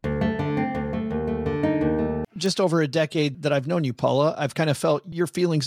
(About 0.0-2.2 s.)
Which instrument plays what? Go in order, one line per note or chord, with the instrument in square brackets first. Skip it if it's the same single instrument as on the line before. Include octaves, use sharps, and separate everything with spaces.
[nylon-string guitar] D2
A3
D3
C4
D2
A3
D#2
A3
D3
D#4
D#2
A3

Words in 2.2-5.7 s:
Just over a decade that I've known you, Paula, I've kind of felt your feelings